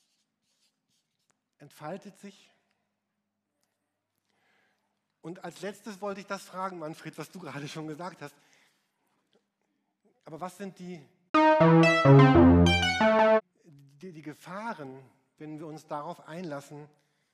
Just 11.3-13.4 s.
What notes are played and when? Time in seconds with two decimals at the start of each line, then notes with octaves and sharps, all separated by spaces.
11.34 D#4
11.60 E3
11.83 E5
12.05 C#3
12.19 C4
12.35 F2
12.66 G5
12.82 F#5
13.00 A3
13.19 A3